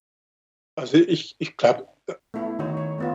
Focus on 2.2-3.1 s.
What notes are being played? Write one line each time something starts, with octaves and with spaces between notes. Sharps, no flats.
A3 B3 E4 A4
D#3 D#4 F#4 C#5
C#5
A3 B3 F4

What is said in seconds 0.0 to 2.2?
Also ich, ich glaube,